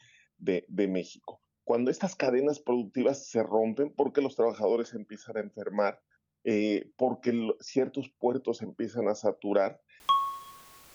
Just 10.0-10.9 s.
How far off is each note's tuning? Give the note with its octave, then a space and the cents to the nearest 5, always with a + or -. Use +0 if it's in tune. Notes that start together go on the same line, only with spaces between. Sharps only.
C#6 -10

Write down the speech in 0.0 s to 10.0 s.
de México cuando estas cadenas productivas se rompen porque los trabajadores empiezan a enfermar, eh, porque ciertos puertos empiezan a saturar,